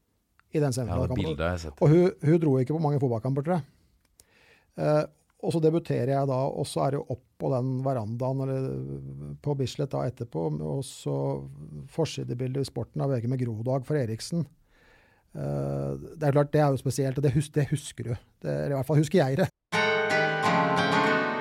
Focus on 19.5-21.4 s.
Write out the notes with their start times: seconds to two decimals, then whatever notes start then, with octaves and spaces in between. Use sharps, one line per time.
19.72 A2 G#3 A4 F#5 G5 A#5
20.10 D#3 G3 G4 B4
20.43 C#3 F3 G#3 A3 C4
20.76 A2 C#4 G5
20.92 G#3 A3 D4 D#4
21.04 B3 F#4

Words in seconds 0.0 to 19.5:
i den semifinalekampen. sett. Og hun, hun dro ikke på mange fotballkamper, tror jeg. Eh, og så debuterer jeg da, og så er det opp på den verandaen eller på Bislett da etterpå, og så forsidebildet i sporten av VG med Grodag for Eriksen. Eh, det er klart, det er jo spesielt, og det, hus det husker du. Det, eller I hvert fall husker jeg det.